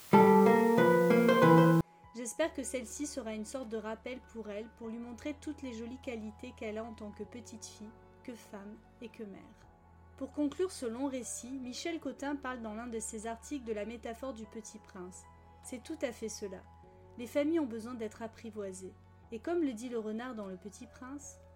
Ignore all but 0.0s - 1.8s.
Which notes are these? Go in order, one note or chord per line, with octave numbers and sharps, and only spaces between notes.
G3 A4
A#3
F3 B4
A#3
C5
E3 B4
C5